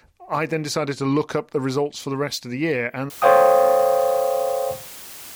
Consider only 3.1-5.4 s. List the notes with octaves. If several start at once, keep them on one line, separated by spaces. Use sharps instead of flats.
A4 C5 C#5 F5 G5 D#6